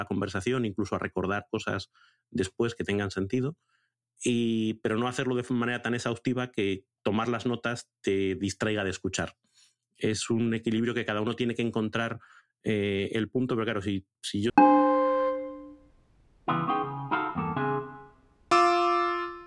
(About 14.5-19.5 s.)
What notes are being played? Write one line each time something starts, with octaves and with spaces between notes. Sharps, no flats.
D4 C5
C#3 E3 G3 B3 E4 F4
B3 C#4 D#4 F4 G#4 G5
C#3
D#4 F4 F#4 A4 F5 B5
E2 G2 A#3 A4
C#3 C4 D4 G#4 E5 G#5
F4 D6 E6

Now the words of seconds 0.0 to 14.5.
conversación, incluso a recordar cosas después que tengan sentido, y, pero no hacerlo de manera tan exhaustiva que tomar las notas te distraiga de escuchar. Es un equilibrio que cada uno tiene que encontrar eh, el punto, pero claro, si, si yo